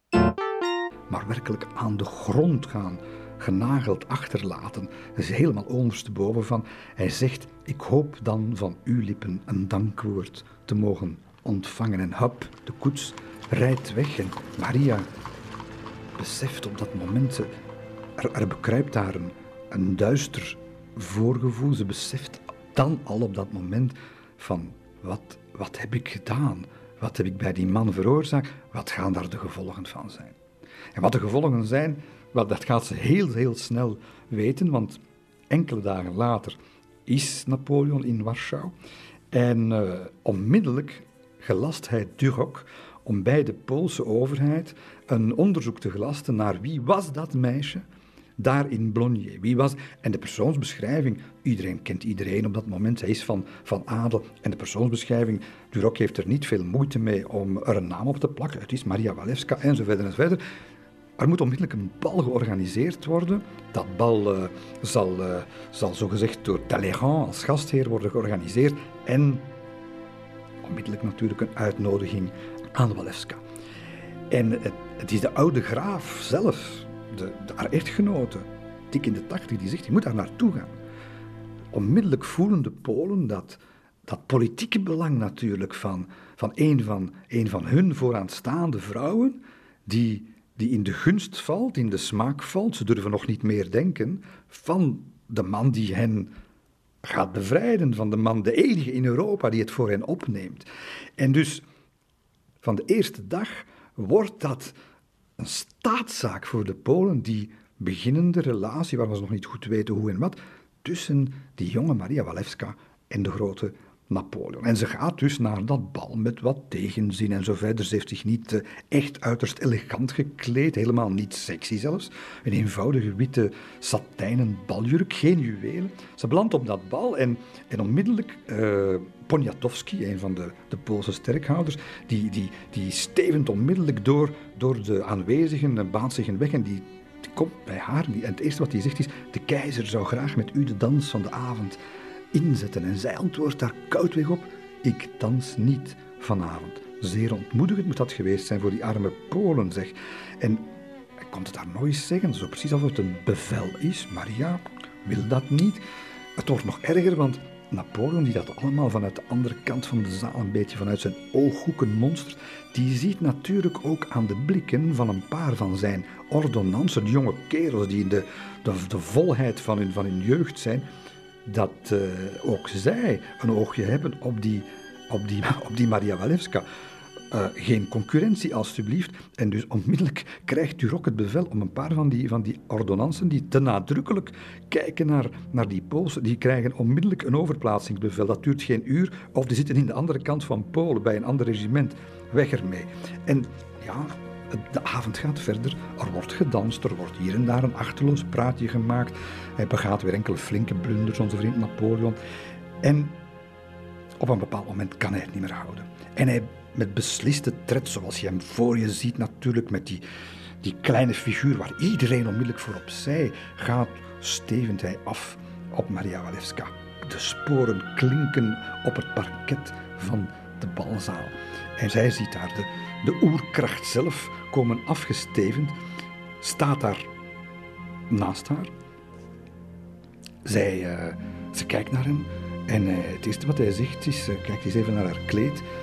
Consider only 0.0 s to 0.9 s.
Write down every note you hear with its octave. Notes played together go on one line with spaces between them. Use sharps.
E2 A#2 F#3 A3 F4 E7
G4 A4
F4 A#5 A#6